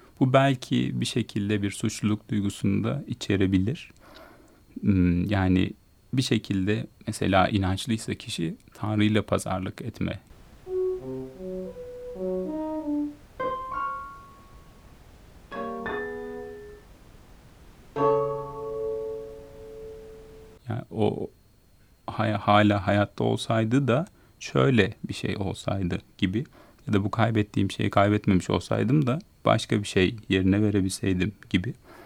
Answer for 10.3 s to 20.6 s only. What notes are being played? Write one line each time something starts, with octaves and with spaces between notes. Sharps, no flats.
F#4
C3
F#3
B4
F#3
D#4
D4
C5
C#6 F6
G3 A#3 C#5
B3 G#4 A6
C#3 A4 C#5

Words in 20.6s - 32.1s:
Yani o hala hayatta olsaydı da şöyle bir şey olsaydı gibi ya da bu kaybettiğim şeyi kaybetmemiş olsaydım da başka bir şey yerine verebilseydim gibi.